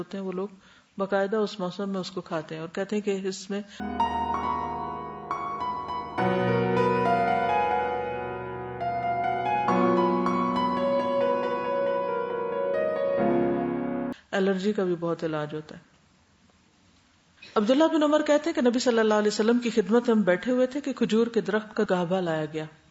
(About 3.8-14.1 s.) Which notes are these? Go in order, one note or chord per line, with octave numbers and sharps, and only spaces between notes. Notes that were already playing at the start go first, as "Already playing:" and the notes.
Already playing: D#2 G#3 B3 F#5
A#5
C#6
B5
C#6
B5
B5
B2 F#3 B3 F#5
A#4
B4
F5
F#5
G#5
F#5
F5
F5
F#5
G#5
A#2 F#3 B3 C#6
B5
C#6
B5
C#5
C#5
B4
B4
C#5
B4
A#4
B4
C#5
D#5
C#5
C#2 C#3 F3 B3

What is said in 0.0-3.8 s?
ہوتے ہیں، وہ لوگ باقاعدہ اس موسم میں اس کو کھاتے ہیں اور کہتے ہیں کہ اس میں